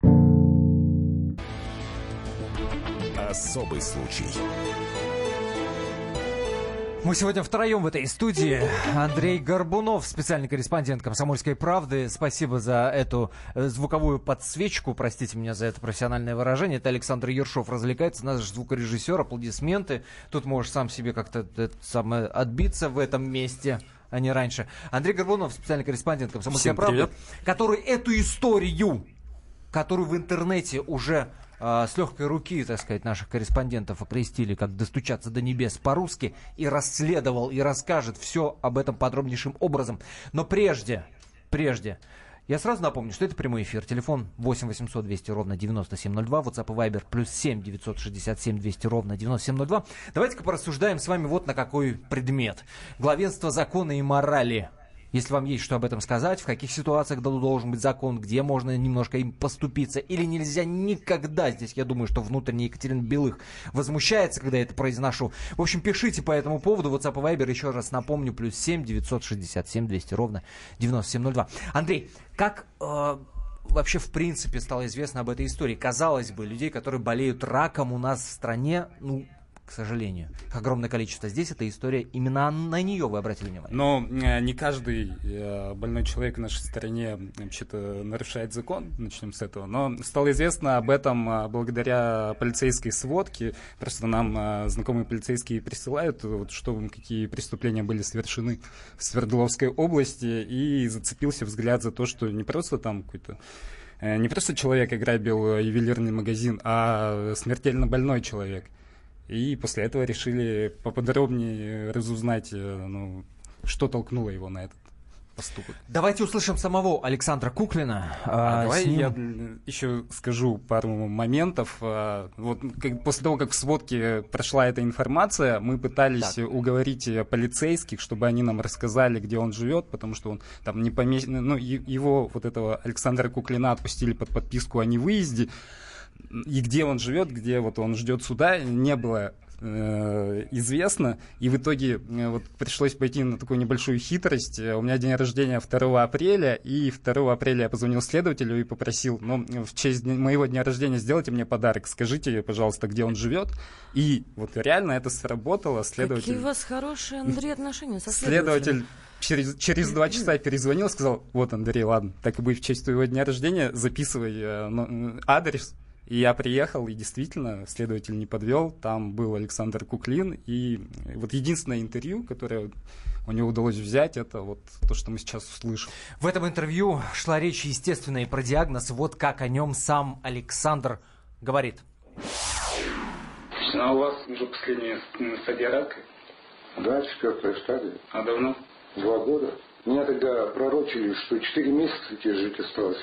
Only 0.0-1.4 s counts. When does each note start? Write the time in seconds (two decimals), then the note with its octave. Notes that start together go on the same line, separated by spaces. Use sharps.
0.03 F2 A#2 D3